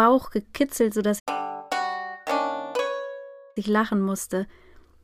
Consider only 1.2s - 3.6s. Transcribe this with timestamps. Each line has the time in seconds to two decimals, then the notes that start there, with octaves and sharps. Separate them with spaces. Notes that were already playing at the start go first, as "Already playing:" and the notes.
1.28 D3 G3
1.72 G3 F#4
2.27 D#3 A#3 C#4 D4
2.75 B4 C#5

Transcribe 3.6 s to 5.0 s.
ich lachen musste,